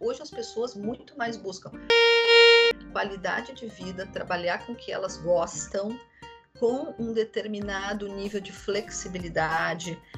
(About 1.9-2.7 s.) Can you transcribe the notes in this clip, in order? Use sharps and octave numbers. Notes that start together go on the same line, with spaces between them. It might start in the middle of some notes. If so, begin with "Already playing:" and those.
Already playing: A#4
A#4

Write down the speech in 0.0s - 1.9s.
Hoje as pessoas muito mais buscam